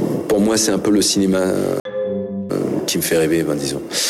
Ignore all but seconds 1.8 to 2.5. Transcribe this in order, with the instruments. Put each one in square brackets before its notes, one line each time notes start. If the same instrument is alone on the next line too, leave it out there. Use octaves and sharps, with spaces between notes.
[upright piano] G#3 [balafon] C5
[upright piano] G2
G2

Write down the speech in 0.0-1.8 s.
pour moi, c'est un peu le cinéma